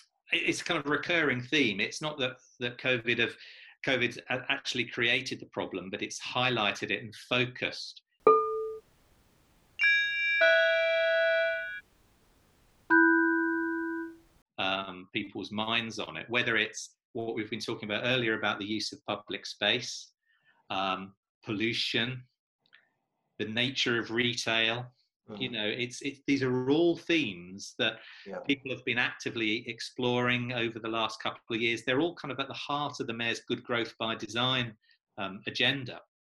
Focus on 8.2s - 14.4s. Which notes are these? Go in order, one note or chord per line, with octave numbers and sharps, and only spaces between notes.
A4
G#6 D7 F7
E5 F#6
E4 B5 F#6 G6